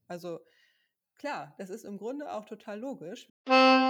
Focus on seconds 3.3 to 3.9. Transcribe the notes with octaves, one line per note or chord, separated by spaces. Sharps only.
C4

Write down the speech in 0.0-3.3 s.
Also Klar, das ist im Grunde auch total logisch.